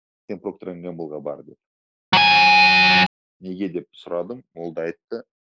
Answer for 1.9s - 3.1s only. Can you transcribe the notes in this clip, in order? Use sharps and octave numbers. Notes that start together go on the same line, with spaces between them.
F#3 G#5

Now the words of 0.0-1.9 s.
сен проктор гэмблға бар деді